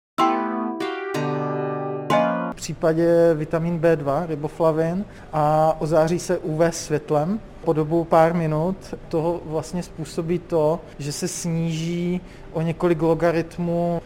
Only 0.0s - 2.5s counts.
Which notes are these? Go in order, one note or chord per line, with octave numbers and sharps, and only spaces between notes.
A3 B3 E4 G4 G5 C6 E6
F#4 G4 F5
B2 D3 A#5
F3 A#3 C#4 B4 D#5 G#5 C6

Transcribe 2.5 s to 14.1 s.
případě vitamin B2, riboflavin a ozáří se UV světlem po dobu pár minut. Toho vlastně způsobí to, že se sníží o několik logaritmů